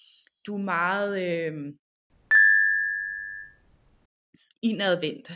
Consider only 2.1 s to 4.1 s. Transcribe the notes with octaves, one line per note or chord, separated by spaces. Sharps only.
G#6 A6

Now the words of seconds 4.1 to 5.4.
indadvendt.